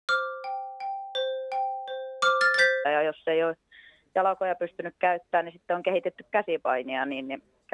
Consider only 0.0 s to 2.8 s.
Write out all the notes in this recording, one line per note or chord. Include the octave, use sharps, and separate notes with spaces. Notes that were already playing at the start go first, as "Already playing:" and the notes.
C5 D6 F6
G5
G5
C5
G5
C5
C5 D6 F6
F6 A6
A6
C5 G6 B6